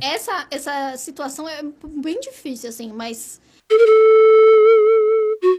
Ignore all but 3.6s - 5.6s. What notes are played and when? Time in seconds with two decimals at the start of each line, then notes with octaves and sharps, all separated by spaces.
3.70 A4
3.78 A#4
3.86 A4
5.42 F#4